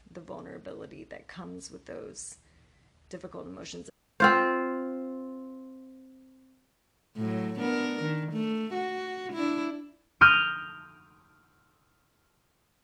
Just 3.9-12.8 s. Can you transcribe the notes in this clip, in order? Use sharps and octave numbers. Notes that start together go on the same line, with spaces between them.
C4 F4 C5
A2 F#3
B3 D4 A#4
D#3
A3
F#4
D4 E4
D#6 F6 G6 A#6 D7 D#7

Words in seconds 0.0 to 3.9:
the vulnerability that comes with those difficult emotions.